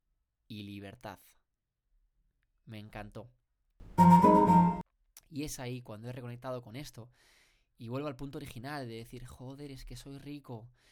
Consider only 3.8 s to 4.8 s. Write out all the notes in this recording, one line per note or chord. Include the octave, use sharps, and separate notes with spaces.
F3 A#5
A#5
G#3 C4 D#4 B5
A#5
F3 A#5